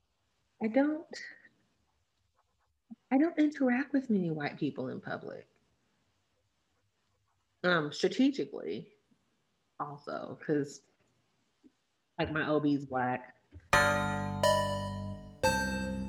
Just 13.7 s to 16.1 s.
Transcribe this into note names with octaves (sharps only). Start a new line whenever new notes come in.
G1 D3 D#6 F6
D5 D#5 B5
C2 F#2 C5 A5 G6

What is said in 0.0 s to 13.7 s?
I don't I don't interact with many white people in public. Um, strategically, also, because like my OB's black,